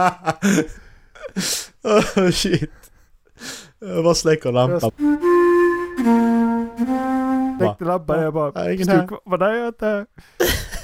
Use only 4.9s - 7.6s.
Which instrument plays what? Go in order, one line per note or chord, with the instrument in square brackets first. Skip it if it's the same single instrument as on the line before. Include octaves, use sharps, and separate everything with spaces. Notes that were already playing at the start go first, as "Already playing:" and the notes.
[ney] D4
F4
C4
A#3
A#3
C4